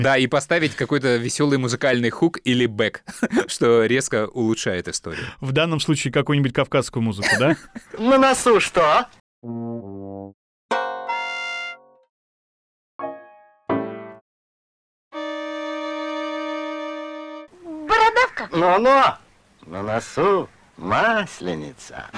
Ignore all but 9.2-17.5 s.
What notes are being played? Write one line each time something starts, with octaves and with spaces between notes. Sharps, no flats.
A#2
G2
C#3 A#3 F#4 C5
D#5 F5 A#5
D#5 G#5 C#6
A2 G3 A3 B5 D6
D#4 D5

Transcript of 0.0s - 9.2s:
Да, и поставить какой-то веселый музыкальный хук или бэк, что резко улучшает историю. В данном случае какую-нибудь кавказскую музыку, да? На носу что?